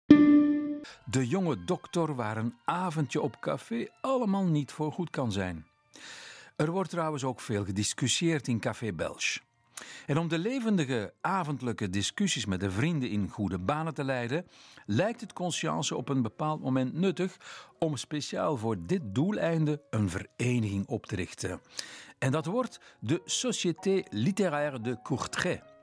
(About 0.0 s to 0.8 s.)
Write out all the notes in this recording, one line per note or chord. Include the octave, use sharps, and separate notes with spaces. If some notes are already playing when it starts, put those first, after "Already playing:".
D4